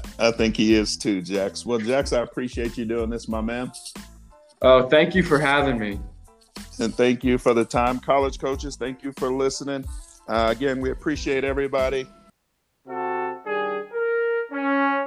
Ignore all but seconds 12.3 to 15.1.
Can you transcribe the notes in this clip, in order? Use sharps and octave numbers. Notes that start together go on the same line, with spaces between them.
C3 F#4 A4
D#3 G3 D4 G#4
A#4
C#4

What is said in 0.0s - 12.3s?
I think he is too, Jax. Well, Jax, I appreciate you doing this, my man. Oh, thank you for having me. And thank you for the time. College coaches, thank you for listening. Uh, again, we appreciate everybody.